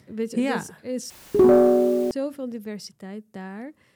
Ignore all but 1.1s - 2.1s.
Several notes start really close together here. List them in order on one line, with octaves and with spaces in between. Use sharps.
G#4 F#4 B3 D5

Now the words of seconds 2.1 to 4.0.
zoveel diversiteit daar.